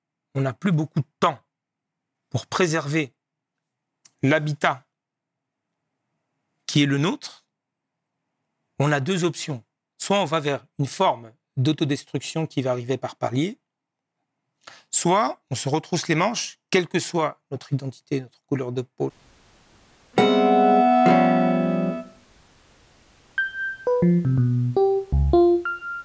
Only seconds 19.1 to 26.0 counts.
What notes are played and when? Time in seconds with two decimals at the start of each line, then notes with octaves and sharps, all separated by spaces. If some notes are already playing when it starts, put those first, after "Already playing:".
20.18 G3 G#3 B3 C4 E5 F#5
21.06 F3 G3 C#4
23.38 G6
23.87 B4
24.02 F3
24.25 C3
24.38 B2
24.77 G4
25.12 C#2
25.33 F4
25.65 F6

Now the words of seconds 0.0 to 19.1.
on n'a plus beaucoup de temps pour préserver l'habitat qui est le nôtre, on a deux options. Soit on va vers une forme d'autodestruction qui va arriver par palier, soit on se retrousse les manches, quelle que soit notre identité, notre couleur de peau,